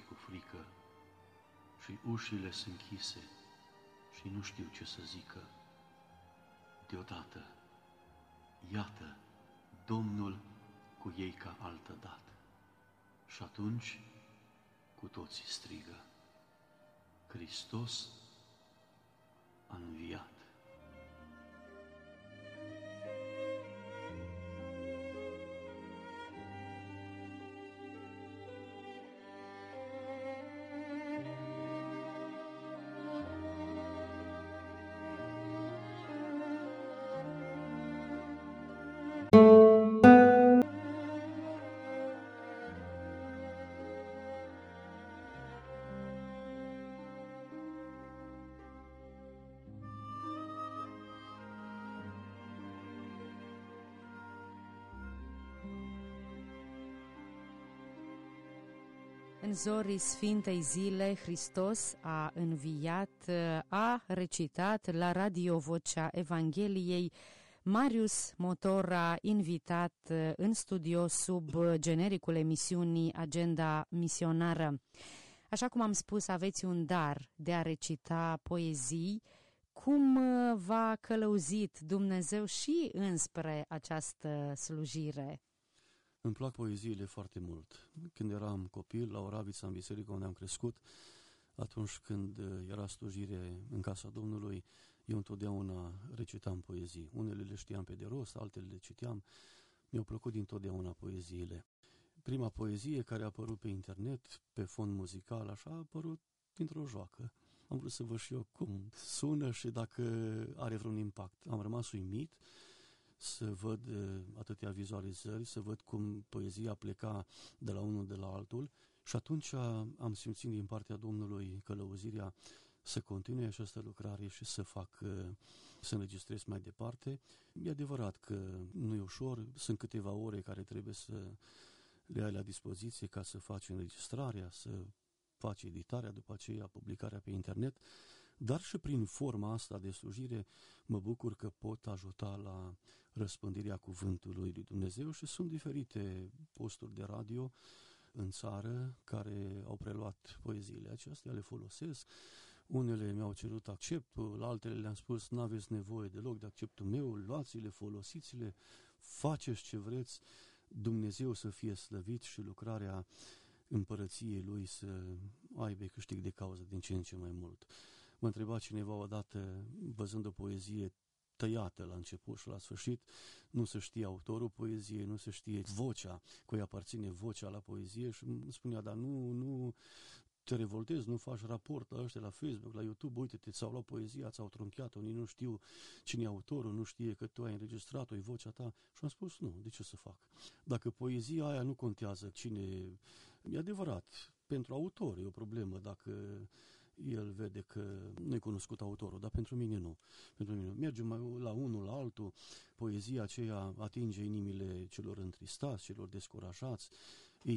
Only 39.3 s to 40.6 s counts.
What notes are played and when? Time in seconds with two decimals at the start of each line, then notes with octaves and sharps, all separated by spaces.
39.33 A3
40.04 B3